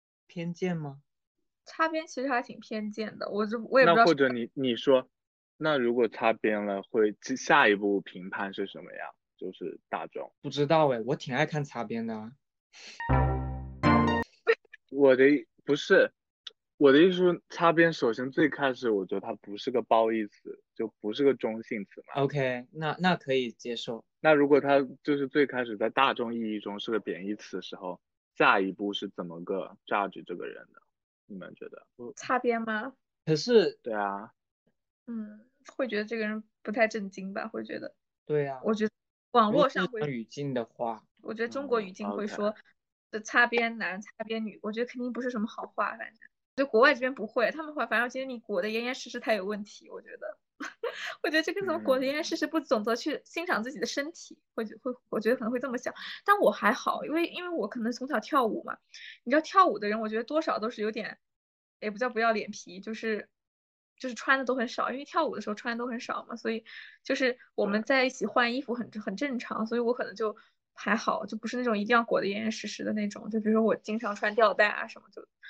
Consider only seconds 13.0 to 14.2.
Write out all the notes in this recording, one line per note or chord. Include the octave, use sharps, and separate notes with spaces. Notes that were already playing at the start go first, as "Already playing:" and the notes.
Already playing: A#5
C2 C3 G3
F2 D3 A#3 D4 C6
A#5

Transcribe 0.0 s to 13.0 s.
偏见吗？擦边其实还挺偏见的，我就我也不知道那或者你你说，那如果擦边了，会下下一步评判是什么样？就是大众。不知道哎，我挺爱看擦边的啊。